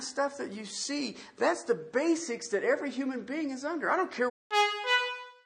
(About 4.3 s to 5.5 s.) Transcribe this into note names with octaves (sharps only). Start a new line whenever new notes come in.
G#4
B4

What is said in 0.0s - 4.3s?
stuff that you see. That's the basics that every human being is under. I don't care